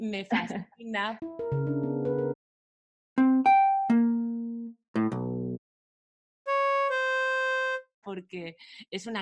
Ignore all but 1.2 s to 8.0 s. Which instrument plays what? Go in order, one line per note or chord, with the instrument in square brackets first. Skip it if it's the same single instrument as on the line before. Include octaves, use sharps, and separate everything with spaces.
[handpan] E4
A#4
C#3
D4
B3
B4
A#4
[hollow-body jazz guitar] C4
G5
A#3
A2
B1
[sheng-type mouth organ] C#5
C5